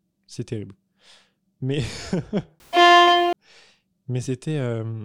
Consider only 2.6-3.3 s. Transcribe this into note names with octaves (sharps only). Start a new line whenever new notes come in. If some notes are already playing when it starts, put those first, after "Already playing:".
F4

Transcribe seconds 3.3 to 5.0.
mais c'était.